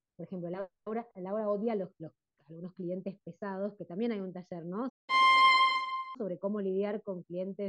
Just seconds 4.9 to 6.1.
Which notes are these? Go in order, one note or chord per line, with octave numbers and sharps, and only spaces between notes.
C6